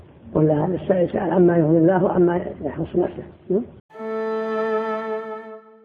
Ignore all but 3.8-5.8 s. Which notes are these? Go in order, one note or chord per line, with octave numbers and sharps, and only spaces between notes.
A3 A4